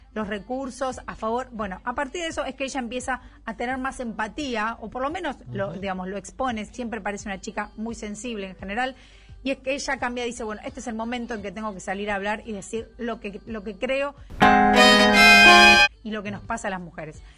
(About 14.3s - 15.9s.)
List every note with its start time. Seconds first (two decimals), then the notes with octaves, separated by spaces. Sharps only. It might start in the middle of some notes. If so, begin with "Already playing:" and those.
14.42 F2 G#3 C4 F#5
14.73 B3 D#5
15.13 F5 E6 G6 D#7
15.45 F4 D5 G#5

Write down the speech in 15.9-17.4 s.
y lo que nos pasa a las mujeres.